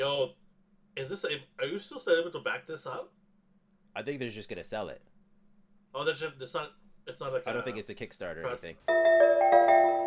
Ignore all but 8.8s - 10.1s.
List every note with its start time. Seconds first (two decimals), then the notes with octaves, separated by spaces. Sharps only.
8.88 F4 A#4 E5
9.05 E5
9.20 F4 A#4 D5
9.41 G5
9.52 F4 A#4 D5 F5
9.68 E5 G5
9.84 F4 A#4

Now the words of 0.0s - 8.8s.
Yo, is this? A, are you still able to back this up? I think they're just gonna sell it. Oh, there's a, it's not. It's not like I don't think it's a Kickstarter or anything.